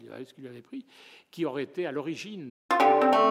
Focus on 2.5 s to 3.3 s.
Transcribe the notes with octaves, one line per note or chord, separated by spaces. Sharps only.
F4
D3 G4
C4
A3